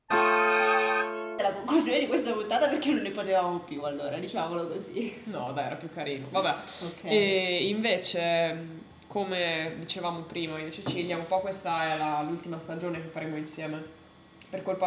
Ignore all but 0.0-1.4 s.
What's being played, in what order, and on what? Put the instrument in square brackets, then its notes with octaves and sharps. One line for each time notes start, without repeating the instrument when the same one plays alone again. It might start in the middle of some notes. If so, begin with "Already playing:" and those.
[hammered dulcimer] A3 F4 [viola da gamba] A4 C#5 [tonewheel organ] G5 D#6 [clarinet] A5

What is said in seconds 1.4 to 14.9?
alla conclusione di questa puntata perché non ne potevamo più, allora, diciamolo così. No, dai, era più carino. Vabbè. Ok. E invece, come dicevamo prima io e Cecilia, un po' questa è la- l'ultima stagione che faremo insieme. Per colpa